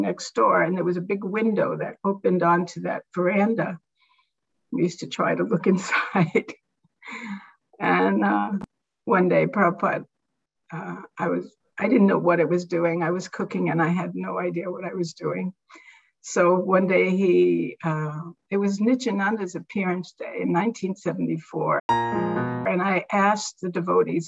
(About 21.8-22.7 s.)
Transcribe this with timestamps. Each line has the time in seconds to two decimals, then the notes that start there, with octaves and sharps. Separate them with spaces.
21.89 A#2 A#5
22.12 F3 G#3
22.36 B2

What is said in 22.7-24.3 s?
and I asked the devotees